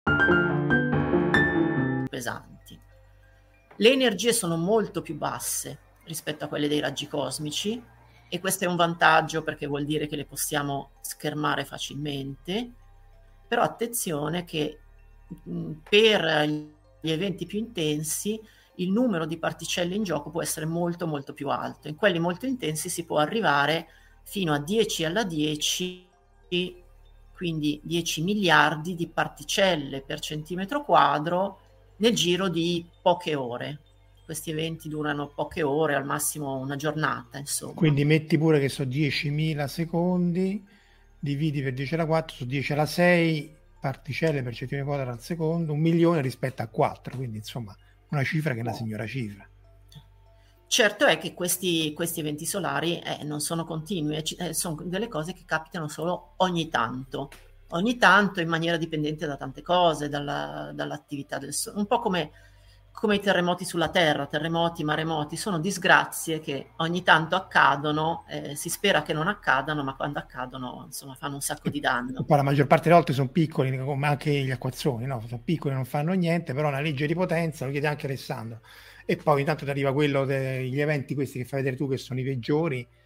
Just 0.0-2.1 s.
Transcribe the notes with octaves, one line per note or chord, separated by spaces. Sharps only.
D2 F6
G6
F3 F6
D3
B3 G6
D2
F3
D2 A6
E3
C3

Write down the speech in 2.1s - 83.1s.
pesanti. Le energie sono molto più basse rispetto a quelle dei raggi cosmici e questo è un vantaggio perché vuol dire che le possiamo schermare facilmente, però attenzione che mh, per gli eventi più intensi, il numero di particelle in gioco può essere molto molto più alto. In quelli molto intensi si può arrivare fino a 10 alla 10, quindi 10 miliardi di particelle per centimetro quadro nel giro di poche ore. Questi eventi durano poche ore, al massimo una giornata, insomma. Quindi metti pure che sono 10.000 secondi, dividi per 10 alla 4, su 10 alla 6, particelle per centimetro quadrato al secondo, un milione rispetto a 4, quindi insomma una cifra che è una signora cifra. Certo è che questi, questi eventi solari eh, non sono continui, eh, sono delle cose che capitano solo ogni tanto, ogni tanto in maniera dipendente da tante cose, dalla, dall'attività del Sole, un po' come come i terremoti sulla Terra, terremoti, maremoti, sono disgrazie che ogni tanto accadono, eh, si spera che non accadano, ma quando accadono insomma fanno un sacco di danno. Poi la maggior parte delle volte sono piccoli, come anche gli acquazzoni, no? sono piccoli, non fanno niente, però una legge di potenza, lo chiede anche Alessandro. E poi intanto ti arriva quello degli eventi questi che fai vedere tu che sono i peggiori,